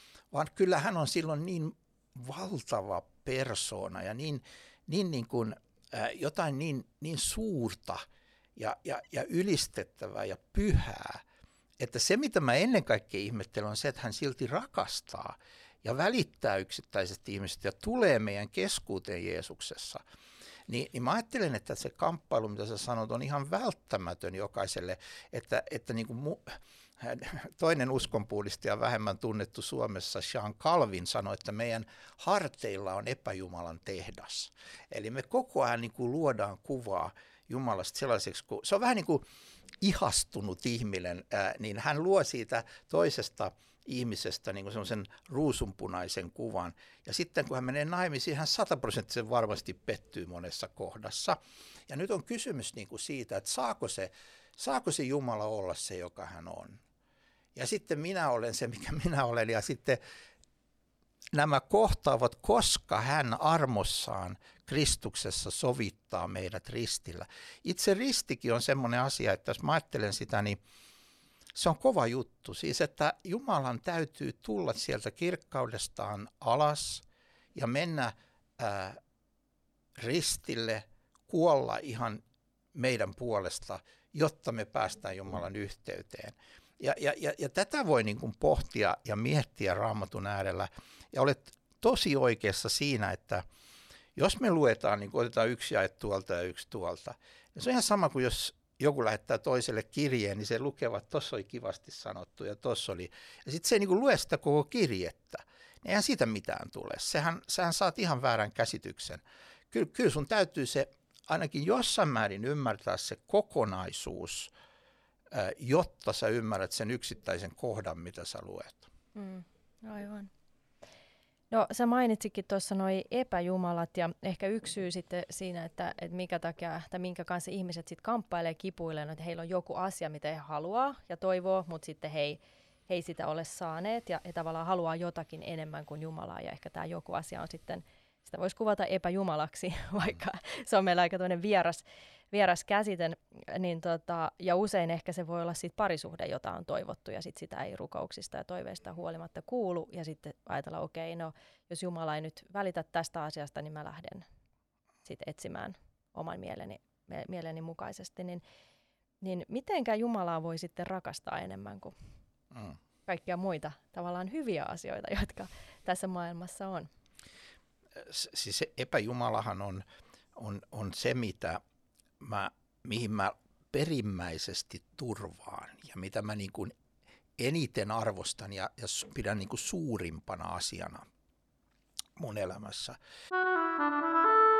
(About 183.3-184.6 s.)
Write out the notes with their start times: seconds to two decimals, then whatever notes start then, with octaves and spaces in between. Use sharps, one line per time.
183.32 F#4
183.44 F#4
183.56 E4
183.79 D4
183.90 D4
184.02 E4
184.14 E4
184.25 A4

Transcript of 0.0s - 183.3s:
vaan kyllä hän on silloin niin valtava persona ja niin, niin, niin kuin, äh, jotain niin, niin suurta ja, ja, ja ylistettävää ja pyhää, että se mitä mä ennen kaikkea ihmettelen on se, että hän silti rakastaa ja välittää yksittäisestä ihmisestä ja tulee meidän keskuuteen Jeesuksessa. Niin, niin mä ajattelen, että se kamppailu, mitä sä sanot, on ihan välttämätön jokaiselle, että, että niin kuin mu, toinen uskonpuolistaja vähemmän tunnettu Suomessa, Sean Calvin, sanoi, että meidän harteilla on epäjumalan tehdas. Eli me koko ajan niin kuin luodaan kuvaa Jumalasta sellaiseksi, kun se on vähän niin kuin ihastunut ihminen, niin hän luo siitä toisesta ihmisestä niin semmoisen ruusunpunaisen kuvan. Ja sitten kun hän menee naimisiin, hän sataprosenttisen varmasti pettyy monessa kohdassa. Ja nyt on kysymys niin kuin siitä, että saako se, saako se Jumala olla se, joka hän on. Ja sitten minä olen se, mikä minä olen. Ja sitten nämä kohtaavat, koska hän armossaan Kristuksessa sovittaa meidät ristillä. Itse ristikin on semmoinen asia, että jos mä ajattelen sitä, niin se on kova juttu. Siis, että Jumalan täytyy tulla sieltä kirkkaudestaan alas ja mennä ää, ristille, kuolla ihan meidän puolesta, jotta me päästään Jumalan yhteyteen. Ja, ja, ja, ja tätä voi niin kuin pohtia ja miettiä raamatun äärellä. Ja olet tosi oikeassa siinä, että jos me luetaan, niin otetaan yksi jae tuolta ja yksi tuolta. Ja se on ihan sama kuin jos joku lähettää toiselle kirjeen, niin se lukevat, tuossa oli kivasti sanottu ja tuossa oli. Ja sitten se ei niin kuin lue sitä koko kirjettä. Niin eihän siitä mitään tule. Sehän, sehän saat ihan väärän käsityksen. Kyllä, kyllä sun täytyy se ainakin jossain määrin ymmärtää se kokonaisuus, jotta sä ymmärrät sen yksittäisen kohdan, mitä sä luet. Mm, aivan. No sä mainitsikin tuossa noi epäjumalat ja ehkä yksi syy sitten siinä, että, että mikä takia, tai minkä kanssa ihmiset sitten kamppailee kipuilee, että heillä on joku asia, mitä he haluaa ja toivoo, mutta sitten he ei, he ei sitä ole saaneet ja he tavallaan haluaa jotakin enemmän kuin Jumalaa ja ehkä tämä joku asia on sitten sitä voisi kuvata epäjumalaksi, vaikka se on meillä aika vieras, vieras käsite, niin tota, ja usein ehkä se voi olla sit parisuhde, jota on toivottu ja sit sitä ei rukouksista ja toiveista huolimatta kuulu ja sitten ajatella, okei, okay, no jos Jumala ei nyt välitä tästä asiasta, niin mä lähden sitten etsimään oman mieleni, mieleni mukaisesti, niin, niin mitenkä Jumalaa voi sitten rakastaa enemmän kuin mm. kaikkia muita tavallaan hyviä asioita, jotka tässä maailmassa on? Siis epäjumalahan on, on, on se, mitä mä, mihin mä perimmäisesti turvaan ja mitä mä niin kuin eniten arvostan ja, ja pidän niin kuin suurimpana asiana mun elämässä.